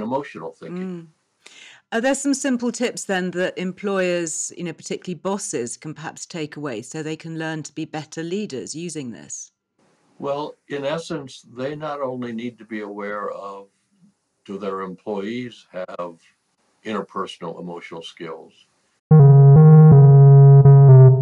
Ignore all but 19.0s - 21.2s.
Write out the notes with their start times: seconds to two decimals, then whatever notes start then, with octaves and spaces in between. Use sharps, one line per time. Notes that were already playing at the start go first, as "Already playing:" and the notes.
19.11 D#3
19.20 C#3
19.56 D#3
19.92 C#3
20.65 C#3
20.89 C3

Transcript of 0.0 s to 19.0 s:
emotional thinking. Mm. Are there some simple tips then that employers, you know, particularly bosses, can perhaps take away so they can learn to be better leaders using this? Well, in essence, they not only need to be aware of do their employees have interpersonal emotional skills,